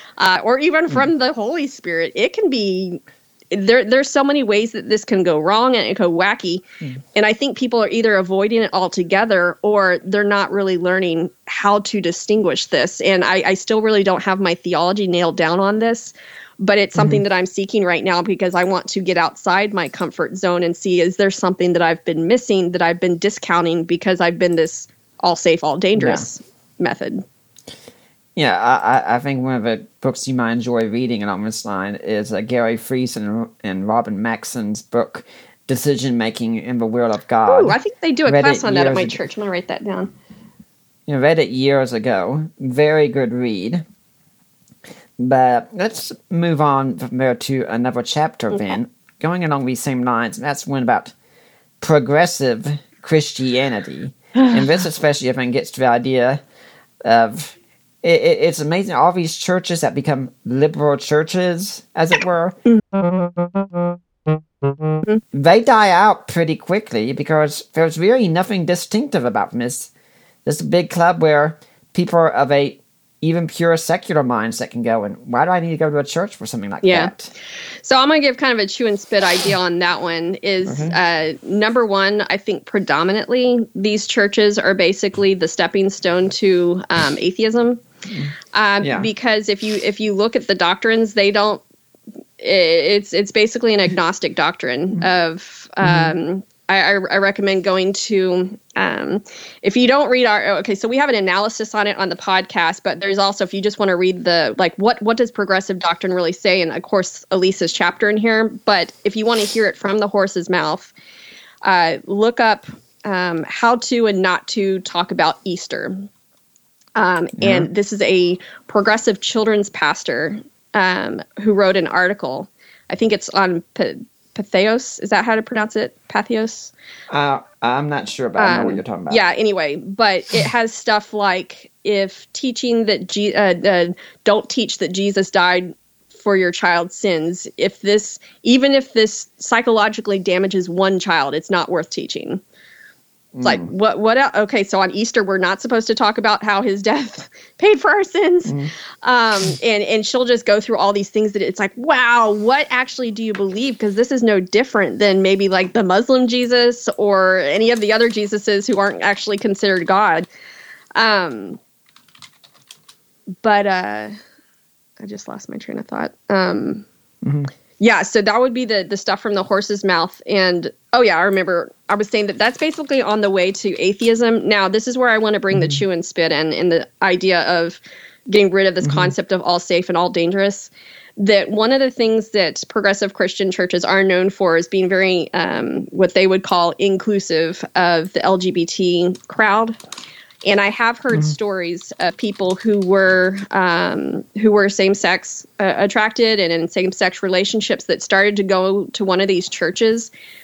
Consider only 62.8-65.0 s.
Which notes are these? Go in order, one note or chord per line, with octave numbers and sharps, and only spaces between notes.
G3
F3
F#3
F3
F3
G3
F3
D#3
C#3
D#3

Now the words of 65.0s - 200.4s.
they die out pretty quickly because there's really nothing distinctive about them. It's this big club where people of a even pure secular mindset can go and why do I need to go to a church for something like Yeah. that? So I'm gonna give kind of a chew and spit idea on that one. Is uh, number one, I think predominantly these churches are basically the stepping stone to um, atheism, um, Yeah. because if you if you look at the doctrines, they don't. It's it's basically an agnostic doctrine of. Um, I, I, I recommend going to um, if you don't read our okay so we have an analysis on it on the podcast but there's also if you just want to read the like what what does progressive doctrine really say and of course Alisa's chapter in here but if you want to hear it from the horse's mouth uh, look up um, how to and not to talk about easter um, and this is a progressive children's pastor um, who wrote an article i think it's on P- patheos is that how to pronounce it patheos Uh, I'm not sure, but I know what um, you're talking about. Yeah, anyway, but it has stuff like if teaching that Je- uh, uh, don't teach that Jesus died for your child's sins. If this, even if this psychologically damages one child, it's not worth teaching. It's like what? What? el Okay, so on Easter we're not supposed to talk about how his death paid for our sins, um, and and she'll just go through all these things that it's like, wow, what actually do you believe? Because this is no different than maybe like the Muslim Jesus or any of the other Jesuses who aren't actually considered God. Um, but uh, I just lost my train of thought. Um, Yeah, so that would be the the stuff from the horse's mouth. And oh yeah, I remember I was saying that that's basically on the way to atheism. Now this is where I want to bring the chew and spit in, in the idea of getting rid of this concept of all safe and all dangerous. That one of the things that progressive Christian churches are known for is being very um, what they would call inclusive of the LGBT crowd and I have heard stories of people who were um, who were same sex uh, attracted and in same sex relationships that started to go to one of these churches,